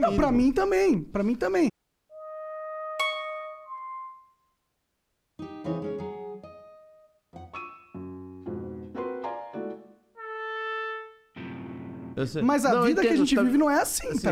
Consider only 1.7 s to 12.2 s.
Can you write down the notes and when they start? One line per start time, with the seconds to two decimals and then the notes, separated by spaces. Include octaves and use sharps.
2.12 D#5
2.99 C#6
3.65 C6
5.39 D#4 G4
5.64 C#3 E3 C4 D#4 C#5
5.82 G#3 C#4 C#5
5.98 F#3 G#4
6.43 D#5
7.33 F2 F#5
7.54 C#6 E6 D#7
7.95 F#2
8.46 F2 G#2 B2
8.94 C4 F#4 A#4 B4 C6
9.23 D5 F5 G#5 A#5 C6
9.53 G#3 A3 E4 F#4 D5
10.17 A4
11.36 F#2 A2 C3 F3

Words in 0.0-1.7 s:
Não, pra mim também, pra mim também.